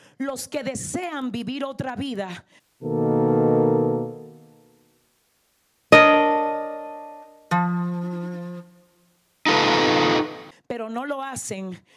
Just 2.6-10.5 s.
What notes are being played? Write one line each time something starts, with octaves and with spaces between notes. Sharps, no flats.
B2 D#3 A#3 A4
D4 A#4 C#5 D#5
F3
D#4 F4 A4 B4